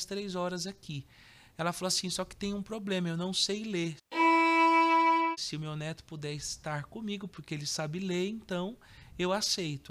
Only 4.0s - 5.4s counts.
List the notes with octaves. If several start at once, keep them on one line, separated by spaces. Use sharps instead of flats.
E4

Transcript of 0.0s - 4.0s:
às três horas aqui. Ela falou assim: só que tem um problema, eu não sei ler.